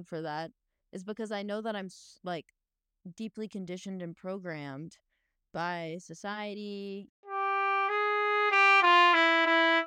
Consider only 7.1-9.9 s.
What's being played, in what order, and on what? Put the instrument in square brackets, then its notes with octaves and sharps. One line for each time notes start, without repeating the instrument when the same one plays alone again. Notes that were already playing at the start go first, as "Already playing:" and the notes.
[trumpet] G4
G#4
G4
F4
E4
E4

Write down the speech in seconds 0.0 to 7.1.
for that is because I know that I'm like, deeply conditioned and programmed by society,